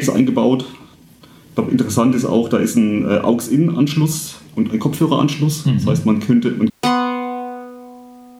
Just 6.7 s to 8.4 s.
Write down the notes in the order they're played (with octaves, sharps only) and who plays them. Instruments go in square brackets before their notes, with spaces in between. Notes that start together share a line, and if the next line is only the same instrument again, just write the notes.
[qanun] B3 F#5 C6